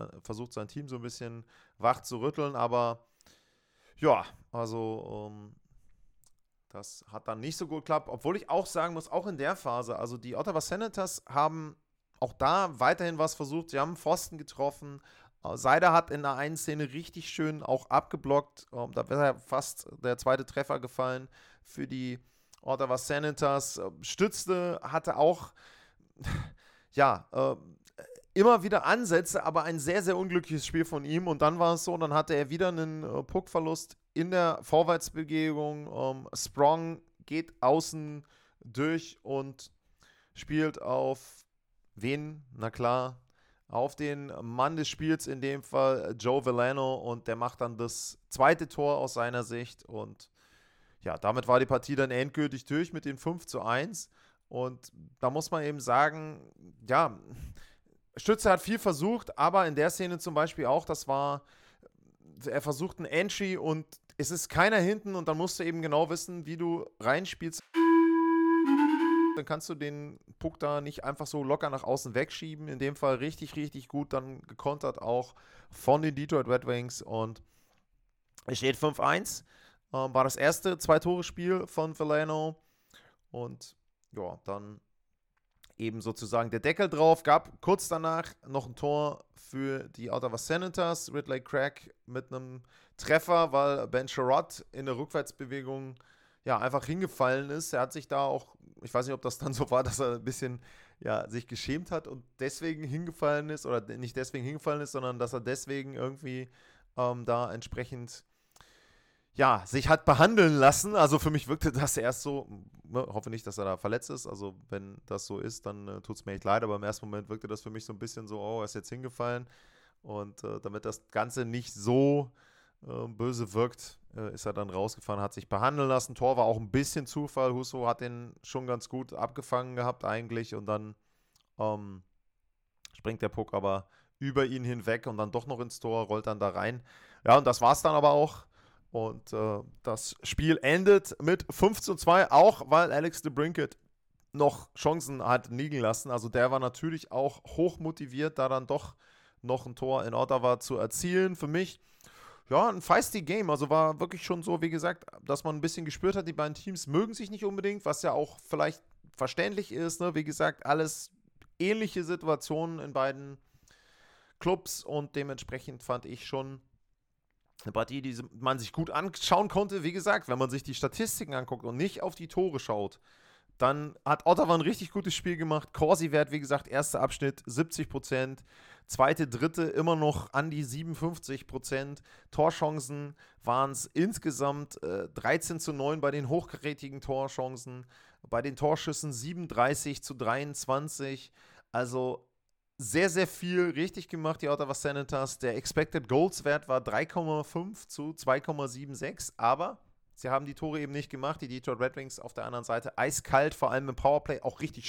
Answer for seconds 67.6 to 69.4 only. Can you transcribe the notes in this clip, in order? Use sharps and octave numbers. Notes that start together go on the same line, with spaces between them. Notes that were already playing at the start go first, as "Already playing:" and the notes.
E4
C#4
D4
D#4
E4